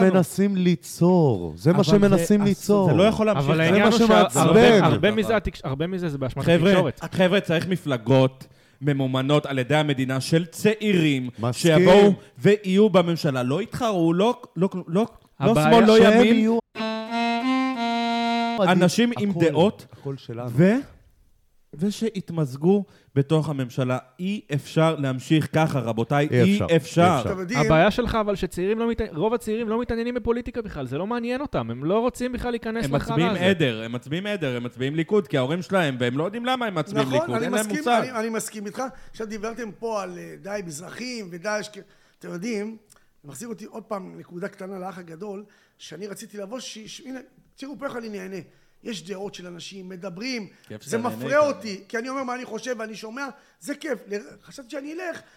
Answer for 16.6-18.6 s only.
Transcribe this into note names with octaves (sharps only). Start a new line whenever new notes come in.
A3
A#3
C4
A#3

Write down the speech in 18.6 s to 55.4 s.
אנשים עם הכל, דעות, הכל שלנו. ו... ושיתמזגו בתוך הממשלה. אי אפשר להמשיך ככה, רבותיי, אי אי אפשר, אי אפשר. אפשר. הבעיה שלך, אבל שצעירים לא מתעניינים, רוב הצעירים לא מתעניינים בפוליטיקה בכלל, זה לא מעניין אותם, הם לא רוצים בכלל להיכנס הם לחרא מצביעים הזה. עדר, הם מצביעים עדר, הם מצביעים ליכוד, כי ההורים שלהם, והם לא יודעים למה הם מצביעים נכון, ליכוד, אין להם מסכים, מושג. אני, אני מסכים איתך. עכשיו דיברתם פה על אה, די מזרחים ודאעש, כ- אתם יודעים, זה מחזיר אותי עוד פעם נקודה קטנה לאח הגדול, שאני רציתי לבוא, ש... ש... הנה, תראו פה איך אני נהנה. יש דעות של אנשים, מדברים, זה מפריע. אותי, כי אני אומר מה אני חושב ואני שומע, זה כיף. חשבתי שאני אלך,